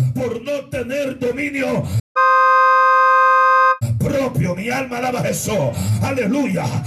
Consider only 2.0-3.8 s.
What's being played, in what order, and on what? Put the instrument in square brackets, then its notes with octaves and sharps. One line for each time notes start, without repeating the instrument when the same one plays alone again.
[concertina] C5 D#6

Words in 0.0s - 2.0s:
por no tener dominio